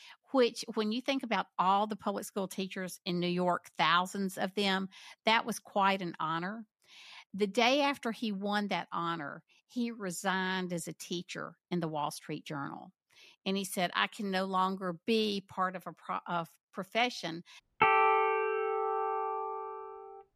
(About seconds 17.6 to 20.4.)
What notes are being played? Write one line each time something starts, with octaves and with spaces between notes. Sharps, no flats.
G4 A4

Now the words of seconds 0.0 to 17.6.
which when you think about all the public school teachers in New York, thousands of them, that was quite an honor. The day after he won that honor, he resigned as a teacher in the Wall Street Journal. And he said, I can no longer be part of a, pro- profession